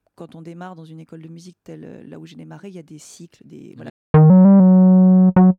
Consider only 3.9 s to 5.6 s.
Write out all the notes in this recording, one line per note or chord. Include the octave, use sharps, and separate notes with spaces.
D#3
F#3
G3
F#3
F#3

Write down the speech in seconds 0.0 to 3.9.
quand on démarre dans une école de musique telle euh, là où j'ai démarré, il y a des cycles, des voilà.